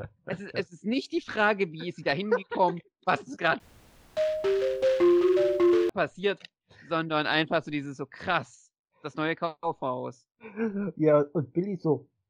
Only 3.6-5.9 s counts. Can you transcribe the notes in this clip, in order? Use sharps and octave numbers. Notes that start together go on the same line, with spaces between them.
D#5
G4
C5
C5
F4
F#4
D5
F4
A4